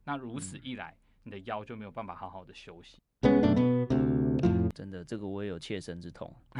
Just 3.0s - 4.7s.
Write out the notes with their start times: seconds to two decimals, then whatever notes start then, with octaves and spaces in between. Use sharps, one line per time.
3.23 C2 G#3 B3 C#4
3.43 F#2 B2 A3 D4
3.56 B2 B3
3.90 D2 C3
4.43 F2 A2 F3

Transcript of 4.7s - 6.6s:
真的，这个我也有切身之痛。